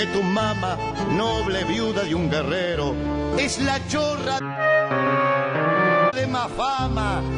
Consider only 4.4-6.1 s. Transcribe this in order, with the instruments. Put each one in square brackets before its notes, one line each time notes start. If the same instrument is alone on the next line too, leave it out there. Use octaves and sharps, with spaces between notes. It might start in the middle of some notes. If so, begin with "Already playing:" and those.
Already playing: [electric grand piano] C#3
[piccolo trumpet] D#5
[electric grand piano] C3 [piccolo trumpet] C#5
[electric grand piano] C#3
[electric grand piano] D#3 [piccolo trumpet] D5
[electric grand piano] E3
F#3
F3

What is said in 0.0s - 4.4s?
tu mamá, noble viuda de un guerrero, es la chorra